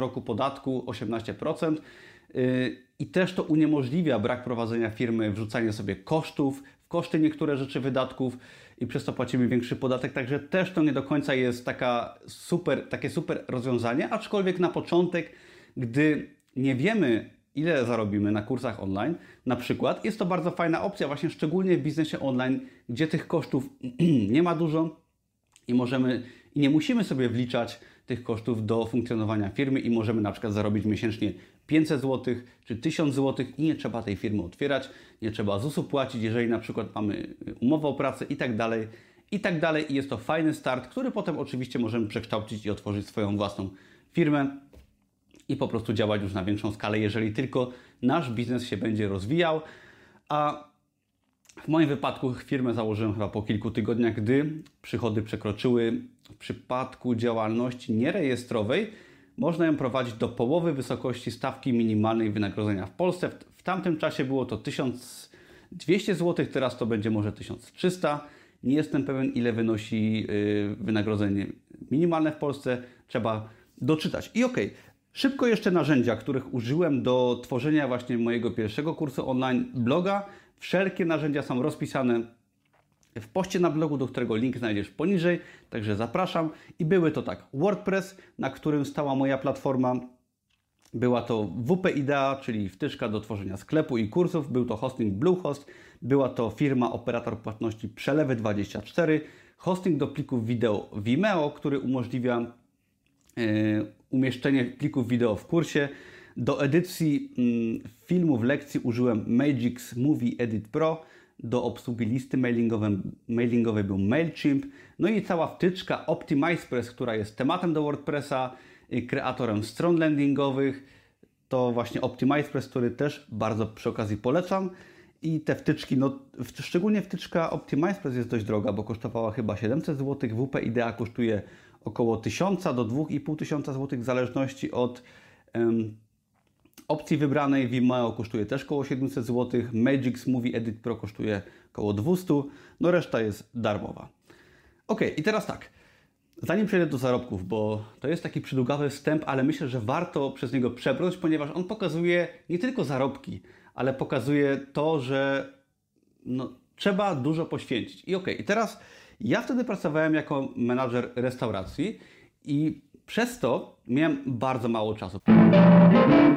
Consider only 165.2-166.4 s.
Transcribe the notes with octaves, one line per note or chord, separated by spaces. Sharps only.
A2 E3 F3 A3
B1 F3 G3 D5
G3 A#3 C5
D3 C4 E4